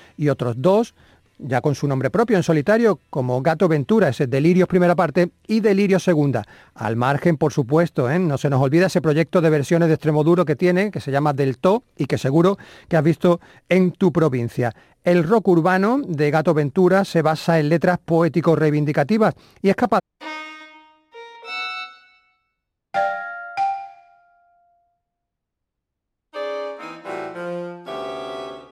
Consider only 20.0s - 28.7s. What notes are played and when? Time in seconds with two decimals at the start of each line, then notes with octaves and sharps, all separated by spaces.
20.21 D#4
21.13 A#4
21.45 F#5 E6
22.94 D5 F5 G5 G#6 A#6
23.57 G5
26.34 C#4 D#4 G#4 C5 D5
26.78 E3 A#3 C4 D#4
27.05 A2 E3 G3 C4 F4 F#4
27.34 F3
27.86 D2 C3 B3 C#4 G4 E5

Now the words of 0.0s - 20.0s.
y otros dos ya con su nombre propio en solitario, como Gato Ventura, ese Delirios primera parte y Delirios segunda. Al margen, por supuesto, ¿eh? no se nos olvida ese proyecto de versiones de extremo duro que tiene, que se llama Del To y que seguro que has visto en tu provincia. El rock urbano de Gato Ventura se basa en letras poéticos reivindicativas y es capaz